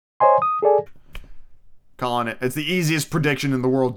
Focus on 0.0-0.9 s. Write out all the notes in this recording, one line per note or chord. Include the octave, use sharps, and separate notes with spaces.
C5 C#5 D#5 G#5 C6
D#6
G#4 A4 D5 G#5